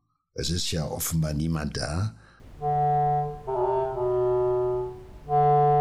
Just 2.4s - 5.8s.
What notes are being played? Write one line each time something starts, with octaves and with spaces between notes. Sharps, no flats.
D3
C3
B2
C3
B2
D3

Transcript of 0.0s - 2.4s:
es ist ja offenbar niemand da,